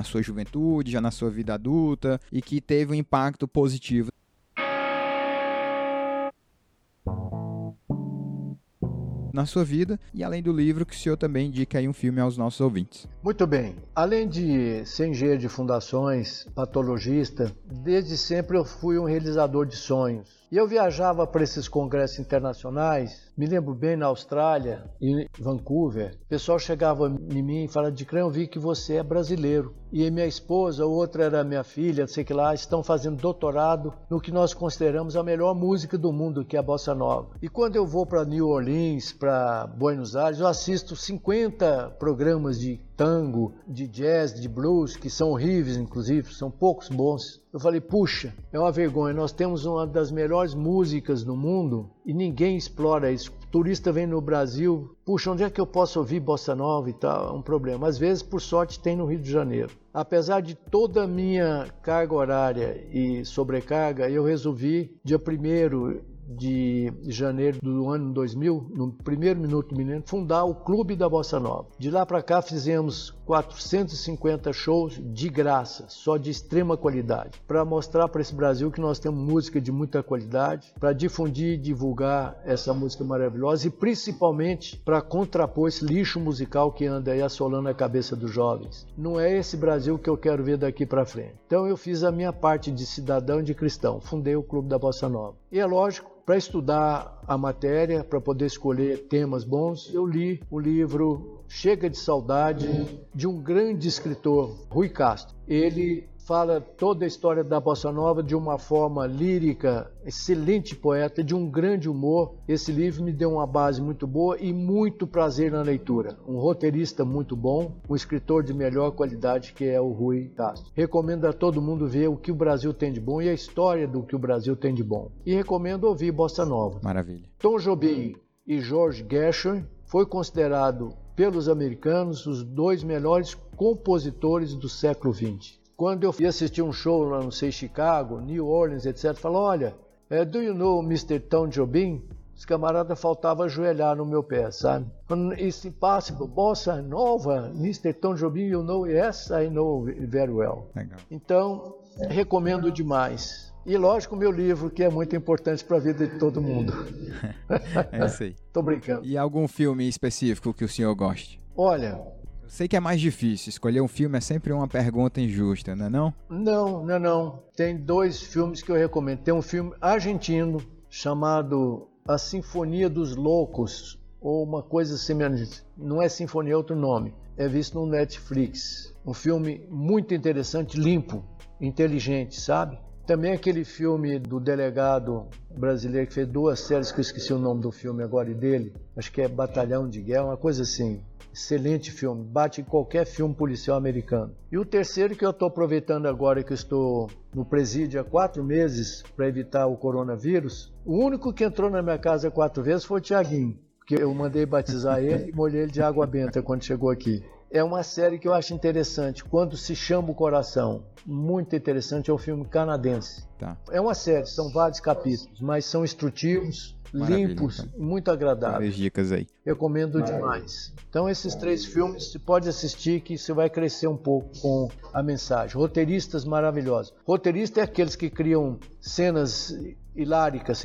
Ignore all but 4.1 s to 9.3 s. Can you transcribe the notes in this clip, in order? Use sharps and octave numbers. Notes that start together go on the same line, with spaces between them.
C#4 D#4
F#2 A2
A2 E3
C#3 F#3 G#3 D4
D2 B2 F3